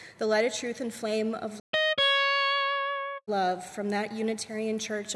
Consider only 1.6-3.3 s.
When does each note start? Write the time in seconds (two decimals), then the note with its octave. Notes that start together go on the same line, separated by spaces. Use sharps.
1.74 D#5
1.98 C#5